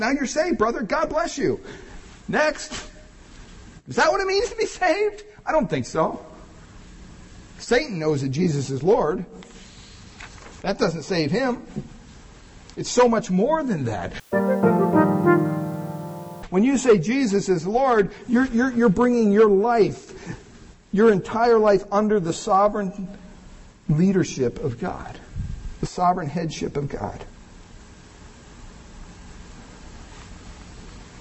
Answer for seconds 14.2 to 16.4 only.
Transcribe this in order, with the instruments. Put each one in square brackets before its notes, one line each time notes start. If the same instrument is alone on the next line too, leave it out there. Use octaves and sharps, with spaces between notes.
[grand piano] G3 A#3 [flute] D5
[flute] C5
[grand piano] F3 A3 [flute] A#4
[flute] G4
[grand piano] D#3 G3 [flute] D#4
[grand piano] D#3 [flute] F4